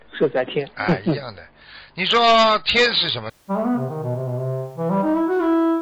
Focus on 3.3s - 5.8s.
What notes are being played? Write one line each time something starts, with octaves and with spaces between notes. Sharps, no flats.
G3
A3
B3
C3
D#3
B2
C3
B2
C3
E3
G3
D#4
E4
F#4
E4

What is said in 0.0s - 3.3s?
事在天。啊，嗯一。样的。你说天是什么？